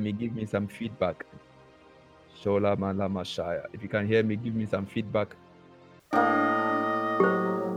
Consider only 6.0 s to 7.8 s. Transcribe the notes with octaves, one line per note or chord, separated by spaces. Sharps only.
A2 A#3 D4 D#5
F#3 G4 C5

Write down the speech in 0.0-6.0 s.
me, give me some feedback. Shola Malama Shaya. If you can hear me, give me some feedback.